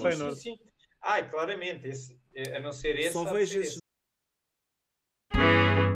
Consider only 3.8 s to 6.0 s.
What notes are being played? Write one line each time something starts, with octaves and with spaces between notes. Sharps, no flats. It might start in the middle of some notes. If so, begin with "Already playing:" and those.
G2 E3 B3 C#4 G#4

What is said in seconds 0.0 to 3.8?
Feyenoord. Sim. Ai, claramente, esse, eh, a não ser esse. Só vejo esses esse.